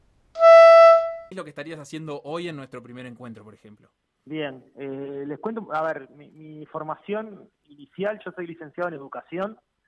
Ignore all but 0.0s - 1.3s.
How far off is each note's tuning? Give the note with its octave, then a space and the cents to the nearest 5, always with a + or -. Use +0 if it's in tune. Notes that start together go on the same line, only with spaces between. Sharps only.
E5 +10